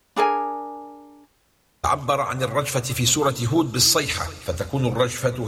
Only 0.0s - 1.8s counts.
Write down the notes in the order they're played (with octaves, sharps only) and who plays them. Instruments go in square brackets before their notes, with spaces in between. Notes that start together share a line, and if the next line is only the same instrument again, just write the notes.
[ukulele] D4 G#4 A#4 G#5